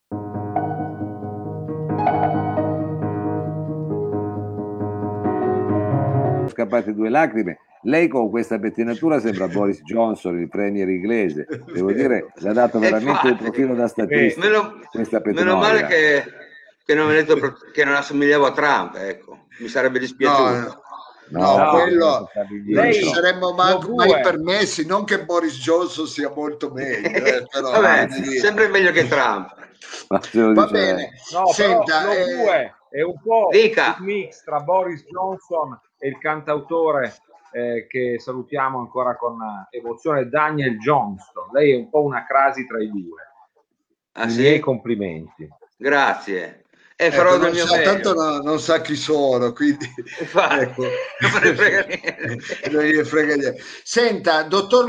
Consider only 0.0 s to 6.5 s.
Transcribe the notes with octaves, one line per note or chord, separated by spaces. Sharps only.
G#2
G#2
D#3 F#5
G#2
G#2
G#2
D#3
D#3
G#2
G#5
F#5
D#3 G#5
F#5
G#2
D#3 D#5
D#3
G#2
D#3
D#3
D#3
G#2 G#4
G#2
G#2
G#2
G#2
G#2
G#2 F#4
G#2 F#4
G#2
D#4
C#3 D#4
D#4
C#3
F#4